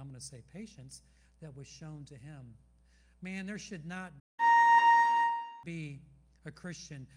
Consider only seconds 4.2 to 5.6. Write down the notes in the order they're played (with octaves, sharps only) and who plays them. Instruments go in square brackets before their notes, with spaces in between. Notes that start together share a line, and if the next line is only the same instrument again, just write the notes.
[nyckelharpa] A#5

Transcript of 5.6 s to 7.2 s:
be a Christian